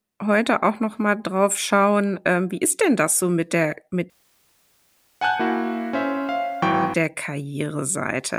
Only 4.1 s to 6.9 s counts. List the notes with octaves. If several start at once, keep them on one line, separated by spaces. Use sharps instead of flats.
F#5 G#5 A5 F#6 G6
A#3 E4 F#4
C#4 C5 E5
F5
G#1 E3 F#3 G5 C#6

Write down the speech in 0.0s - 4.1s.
heute auch noch mal drauf schauen, ähm, wie ist denn das so mit der mit